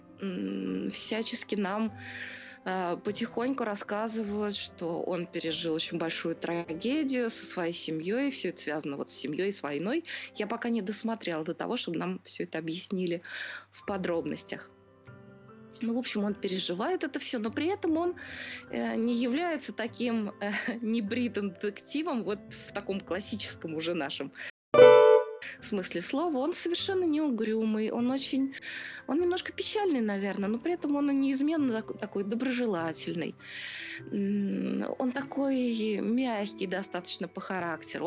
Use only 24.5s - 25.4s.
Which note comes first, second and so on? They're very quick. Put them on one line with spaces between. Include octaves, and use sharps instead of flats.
D5 B4 A4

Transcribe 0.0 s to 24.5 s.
э, всячески нам потихоньку рассказывают, что он пережил очень большую трагедию со своей семьей, все это связано вот с семьей, с войной. Я пока не досмотрела до того, чтобы нам все это объяснили в подробностях. Ну, в общем, он переживает это все, но при этом он э, не является таким э, небритым детективом, вот в таком классическом уже нашем